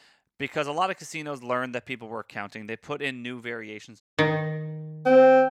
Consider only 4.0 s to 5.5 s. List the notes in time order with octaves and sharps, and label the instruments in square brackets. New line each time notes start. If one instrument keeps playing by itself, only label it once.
[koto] D#3
[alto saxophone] C4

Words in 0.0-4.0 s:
Because a lot of casinos learned that people were counting, they put in new variations